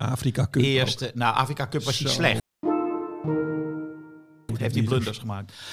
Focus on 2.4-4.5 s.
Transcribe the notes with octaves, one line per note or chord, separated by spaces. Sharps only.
D#4 F4 A4
D#3 A#4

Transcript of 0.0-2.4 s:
Afrika Cup. ook. Eerste, nou, Afrika Cup was hij Zo, slecht.